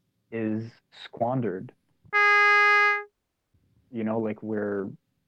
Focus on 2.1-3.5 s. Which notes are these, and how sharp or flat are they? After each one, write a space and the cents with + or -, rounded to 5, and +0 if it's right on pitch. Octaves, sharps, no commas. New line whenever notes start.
G#4 -15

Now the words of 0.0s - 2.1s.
is squandered